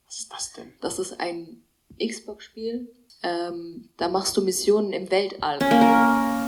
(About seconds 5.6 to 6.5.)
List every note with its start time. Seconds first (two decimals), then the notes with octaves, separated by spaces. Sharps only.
5.61 C#4
5.71 A#3
5.81 A#4